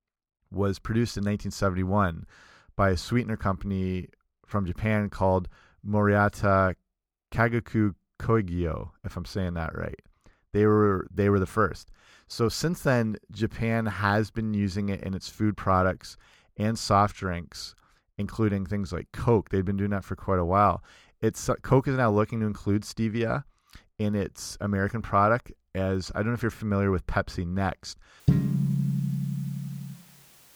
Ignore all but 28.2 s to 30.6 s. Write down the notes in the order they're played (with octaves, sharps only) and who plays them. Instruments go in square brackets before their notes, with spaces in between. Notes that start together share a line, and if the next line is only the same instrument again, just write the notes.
[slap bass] C#3 F3 G3 G#3